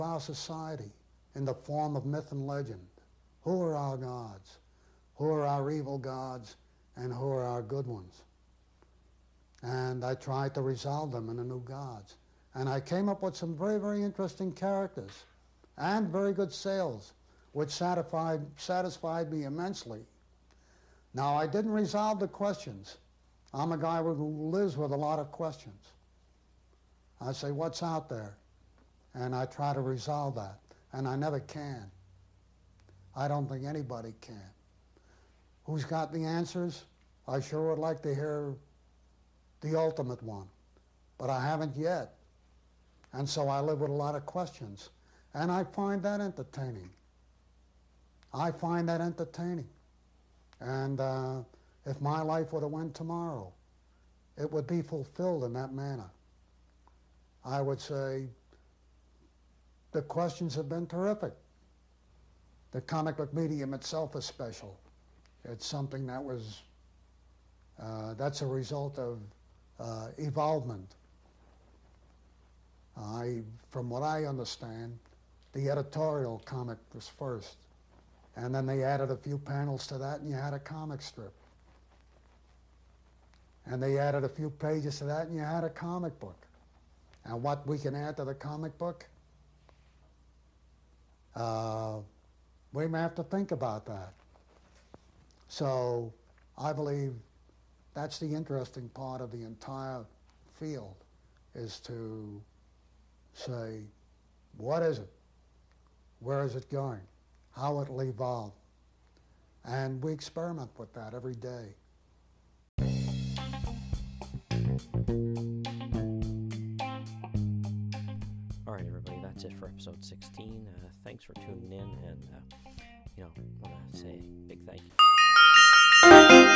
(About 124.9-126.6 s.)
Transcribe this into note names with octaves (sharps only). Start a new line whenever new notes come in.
D#6
A#6 D#7
F6
A#6 F7
F6
A#6 F7
F4
D#4 G4 G6
C4 F4 C7 D#7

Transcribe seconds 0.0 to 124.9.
our society in the form of myth and legend? Who are our gods? Who are our evil gods? And who are our good ones? And I tried to resolve them in the new gods. And I came up with some very, very interesting characters and very good sales, which satisfied, satisfied me immensely. Now, I didn't resolve the questions. I'm a guy who lives with a lot of questions. I say, what's out there? And I try to resolve that. And I never can. I don't think anybody can. Who's got the answers? I sure would like to hear the ultimate one. But I haven't yet. And so I live with a lot of questions. And I find that entertaining. I find that entertaining. And uh, if my life were to went tomorrow, it would be fulfilled in that manner. I would say the questions have been terrific. The comic book medium itself is special. It's something that was, uh, that's a result of uh, evolvement. I, from what I understand, the editorial comic was first. And then they added a few panels to that and you had a comic strip. And they added a few pages to that and you had a comic book and what we can add to the comic book, uh, we may have to think about that. So I believe that's the interesting part of the entire field is to say, what is it? Where is it going? How it'll evolve? And we experiment with that every day. All right, everybody, that's it for episode 16. Uh, thanks for tuning in, and uh, you know, I want to say a big thank